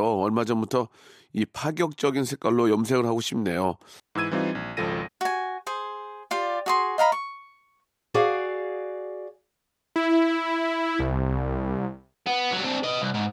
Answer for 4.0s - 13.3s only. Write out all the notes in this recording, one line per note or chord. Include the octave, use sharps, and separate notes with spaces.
G#2 E3 E4 E6 G#6 D#7
E3 G3 C4 D#4 F4
A#1
G#1 C#2 F3 A4 A#6 D#7
F#4 G#5
G#4 C5
F4 G4 D5
F#4 G#4 C6
D#5 F5 A#5 B5
C#6
F#4 G#4 D5 F5
E4
C2
B3
F#3 G3
C4 D4
B4 D#5
C2
G#2